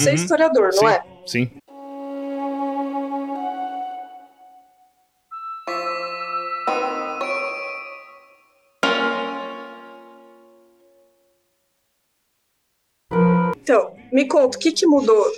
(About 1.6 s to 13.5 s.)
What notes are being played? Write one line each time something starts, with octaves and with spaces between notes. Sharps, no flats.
C#4
F#5
E6
F3 C#6 D6 B6
D#3 C4 B4 D#6 D#7
C#5 C#6 D7
A#3 C#4 F4 A#4
F3 A#4 B4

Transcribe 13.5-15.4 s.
Então, me conta, o que, que mudou?